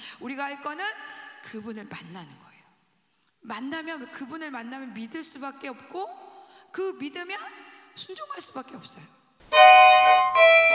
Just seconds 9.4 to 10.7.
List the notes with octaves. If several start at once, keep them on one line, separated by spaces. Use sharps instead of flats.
D#5 F#5 C6
E5 D7